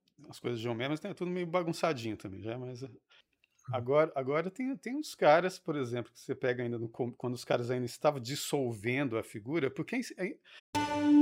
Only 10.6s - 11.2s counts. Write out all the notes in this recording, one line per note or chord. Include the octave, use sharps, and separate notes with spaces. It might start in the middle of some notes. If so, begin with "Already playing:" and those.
D4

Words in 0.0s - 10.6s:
umas coisas geométricas, mas tem tudo meio bagunçadinho também, já. Mas eh, agora, agora tem, tem uns caras, por exemplo, que você pega ainda no, quando os caras ainda estavam dissolvendo a figura, porque é,